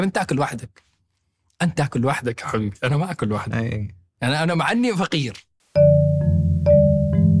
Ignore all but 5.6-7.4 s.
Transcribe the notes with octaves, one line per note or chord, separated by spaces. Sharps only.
F#2 D3 F3 D5
F2 C#3 E3 G#3
D#2 D3 G3 D5
G2 E3 G#3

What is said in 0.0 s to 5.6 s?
أنت تأكل وحدك. أنت تأكل لوحدك يا حبيبي. أنا ما أكل وحدي أي. أنا أنا مع أني فقير